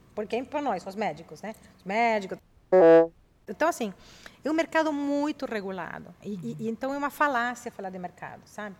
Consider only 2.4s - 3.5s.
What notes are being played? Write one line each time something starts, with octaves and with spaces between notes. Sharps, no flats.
F#3
E3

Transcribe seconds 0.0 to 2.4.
Porque é para nós, os médicos, né? Os médicos.